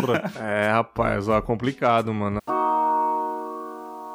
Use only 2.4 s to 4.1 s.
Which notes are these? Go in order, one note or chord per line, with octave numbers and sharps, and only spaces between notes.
A#3 D#4 F#4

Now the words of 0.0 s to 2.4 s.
Porra. É, rapaz, ó, complicado, mano.